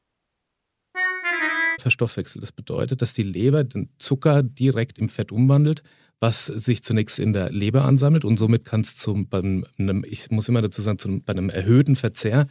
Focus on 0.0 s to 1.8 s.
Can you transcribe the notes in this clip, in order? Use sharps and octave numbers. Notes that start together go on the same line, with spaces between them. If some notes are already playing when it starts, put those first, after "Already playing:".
F#4
F4
E4
D#4
E4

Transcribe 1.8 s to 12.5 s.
verstoffwechselt. Das bedeutet, dass die Leber den Zucker direkt im Fett umwandelt was sich zunächst in der Leber ansammelt und somit kann es zum, bei einem, ich muss immer dazu sagen, zum, bei einem erhöhten Verzehr